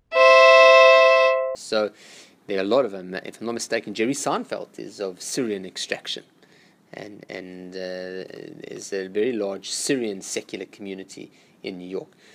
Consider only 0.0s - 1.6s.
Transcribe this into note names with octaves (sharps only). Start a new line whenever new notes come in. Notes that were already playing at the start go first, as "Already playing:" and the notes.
C5 E5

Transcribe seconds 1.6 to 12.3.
So there are a lot of them. If I'm not mistaken, Jerry Seinfeld is of Syrian extraction and and uh, there's a very large Syrian secular community in New York.